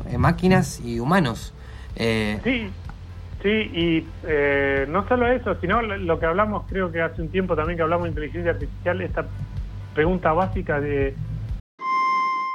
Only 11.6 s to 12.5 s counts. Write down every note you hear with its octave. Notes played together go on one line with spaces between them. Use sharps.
C6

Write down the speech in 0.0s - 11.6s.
Eh, máquinas y humanos. Eh, Sí, sí, y no solo eso, sino lo lo que hablamos, creo que hace un tiempo también que hablamos de inteligencia artificial, esta pregunta básica de